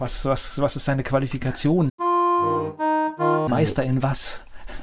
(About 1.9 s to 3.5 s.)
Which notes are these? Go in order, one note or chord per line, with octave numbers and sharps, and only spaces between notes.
F4
G2 D#3
D#4
D#3 F4